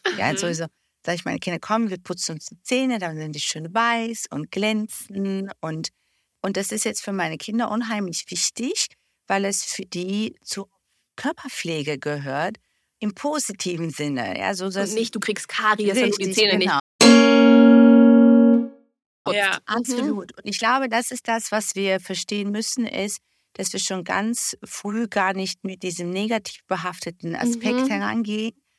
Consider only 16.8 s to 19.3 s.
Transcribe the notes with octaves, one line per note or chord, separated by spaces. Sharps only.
A#3 C#4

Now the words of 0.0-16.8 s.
Ja, also so sage ich meine Kinder, komm, wir putzen uns die Zähne, dann sind die schön weiß und glänzen und und das ist jetzt für meine Kinder unheimlich wichtig, weil es für die zur Körperpflege gehört im positiven Sinne. Ja, so Und nicht, du kriegst Karies, wenn du die Zähne genau.